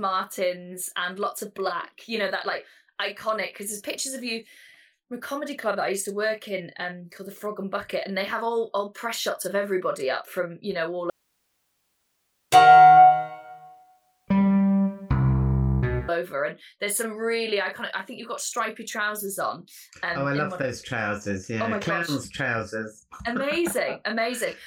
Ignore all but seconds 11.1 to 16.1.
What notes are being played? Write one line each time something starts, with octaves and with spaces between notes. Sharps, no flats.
D#3 F#5
G3
C2
B2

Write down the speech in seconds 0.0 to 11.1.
Martens and lots of black, you know, that like iconic, because there's pictures of you from a comedy club that I used to work in um, called the Frog and Bucket, and they have all old press shots of everybody up from you know all